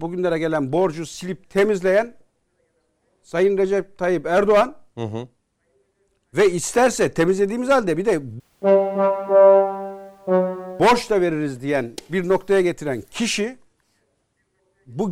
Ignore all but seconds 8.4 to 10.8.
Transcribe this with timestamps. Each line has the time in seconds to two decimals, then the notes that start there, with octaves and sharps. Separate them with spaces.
8.63 G3
8.96 G3
9.29 G3
10.28 F#3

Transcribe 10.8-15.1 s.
borç da veririz diyen bir noktaya getiren kişi bu